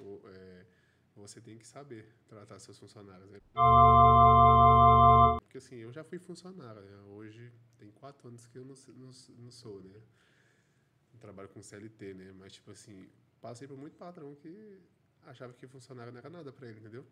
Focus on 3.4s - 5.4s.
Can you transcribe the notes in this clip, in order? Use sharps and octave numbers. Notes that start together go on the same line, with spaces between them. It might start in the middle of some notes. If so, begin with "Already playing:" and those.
D#2 B2 A4 F5 C6 D6